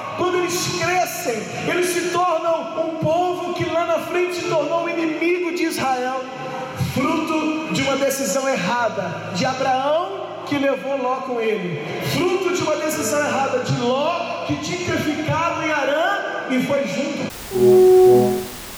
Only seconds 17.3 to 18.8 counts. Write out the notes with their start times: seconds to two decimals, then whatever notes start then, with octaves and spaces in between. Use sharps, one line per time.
17.52 B2 G#3 B3 F#4
18.04 B2 G#3 B3